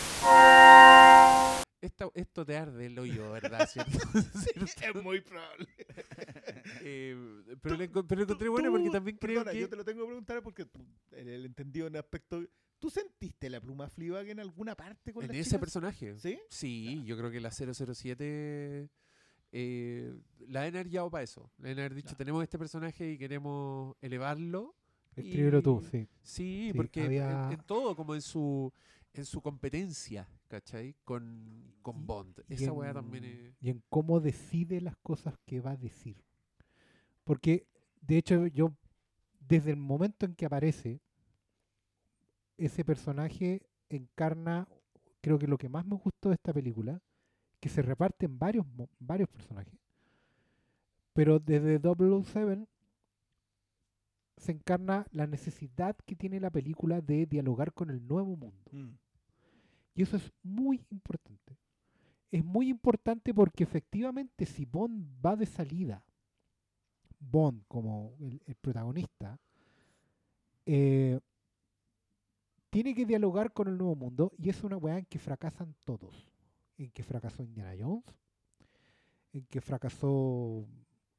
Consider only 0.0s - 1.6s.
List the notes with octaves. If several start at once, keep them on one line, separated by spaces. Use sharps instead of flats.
C4 F4 A#5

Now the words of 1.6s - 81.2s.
"Esta- esto te arde el hoyo, ¿verdad? ¿Cierto? es muy probable. Eh, pero, le, pero lo encontré bueno porque también creo perdona, que... yo te lo tengo que preguntar porque tú, el, el entendido en aspecto... ¿Tú sentiste la pluma Fleabag en alguna parte con En ese chicas? personaje. ¿Sí? Sí, yo creo que la 007 eh, la han arllado para eso. Le han haber dicho, tenemos este personaje y queremos elevarlo. Escríbelo Y- tú, sí. Sí, Sí, porque había- en, en todo, como en su en su competencia, ¿cachai? Con, con Bond. Y Esa en- weá también es... Y en cómo decide las cosas que va a decir. Porque, de hecho, yo, desde el momento en que aparece, ese personaje encarna, creo que lo que más me gustó de esta película, que se reparten varios, varios personajes. Pero desde 007 se encarna la necesidad que tiene la película de dialogar con el nuevo mundo. Mm. Y eso es muy importante. Es muy importante porque efectivamente si Bond va de salida, Bond como el, el protagonista, eh, tiene que dialogar con el nuevo mundo y es una weá en que fracasan todos. En que fracasó Indiana Jones, en que fracasó